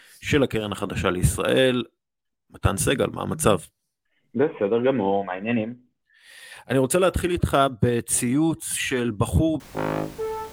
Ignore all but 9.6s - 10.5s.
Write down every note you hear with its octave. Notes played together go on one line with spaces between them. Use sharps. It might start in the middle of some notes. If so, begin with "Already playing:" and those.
G#1
A4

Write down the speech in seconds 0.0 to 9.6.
של הקרן החדשה לישראל. מתן סגל, מה המצב? בסדר גמור, מה העניינים? אני רוצה להתחיל איתך בציוץ של בחור